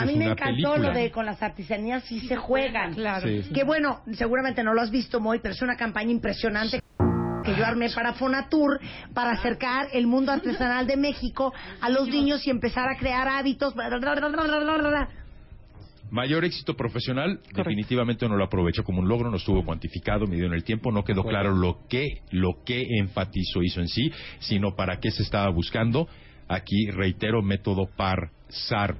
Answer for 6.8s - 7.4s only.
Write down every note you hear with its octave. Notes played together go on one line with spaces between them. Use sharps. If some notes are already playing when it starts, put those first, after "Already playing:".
A#1 A#2 F3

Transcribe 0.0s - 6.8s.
A mí me una encantó película. lo de con las artesanías sí se juegan. Claro. Sí. Que bueno, seguramente no lo has visto, Moy, pero es una campaña impresionante